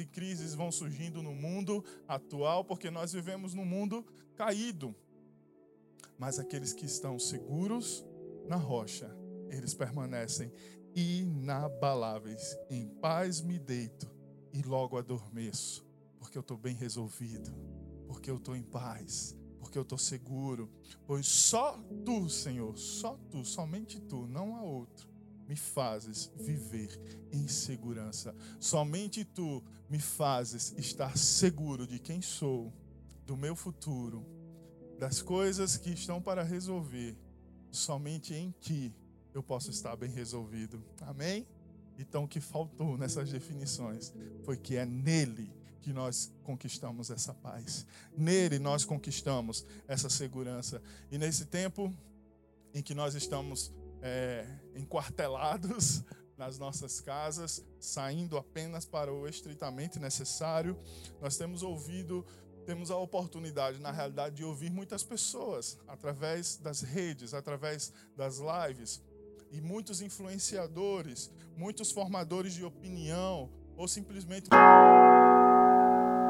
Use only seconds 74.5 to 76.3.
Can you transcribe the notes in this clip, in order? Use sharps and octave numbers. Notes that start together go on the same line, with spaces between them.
B2 F#3 G#4